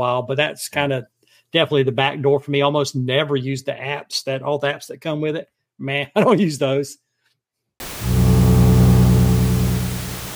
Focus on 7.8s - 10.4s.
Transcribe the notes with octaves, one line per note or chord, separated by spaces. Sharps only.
B1 F2